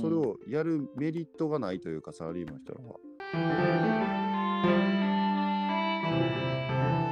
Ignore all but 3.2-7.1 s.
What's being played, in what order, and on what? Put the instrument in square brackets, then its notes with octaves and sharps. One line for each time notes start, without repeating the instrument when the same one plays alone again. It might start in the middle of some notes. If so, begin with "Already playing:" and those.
Already playing: [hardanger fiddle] G4
[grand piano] E3
D3
F3
E3
A3
[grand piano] G3 [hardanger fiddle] A4
[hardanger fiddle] F4
[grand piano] F3
[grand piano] G3 [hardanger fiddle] E4
[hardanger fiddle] D4
D4
E4
[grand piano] E3 [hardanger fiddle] E4
[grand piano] C3
A#2
C3
[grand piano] C3 [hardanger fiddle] A4
[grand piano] D3
E3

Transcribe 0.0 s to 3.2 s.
それをやるメリットがないというかサラリーマンの人らは。